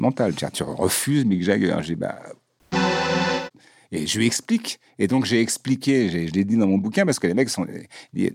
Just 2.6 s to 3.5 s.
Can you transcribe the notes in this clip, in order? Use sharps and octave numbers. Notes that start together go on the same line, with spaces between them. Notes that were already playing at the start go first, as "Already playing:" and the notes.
E2 F#3 C4 B4 A5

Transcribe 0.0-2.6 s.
mental, tu, tu refuses Mick Jagger. Je dis, bah,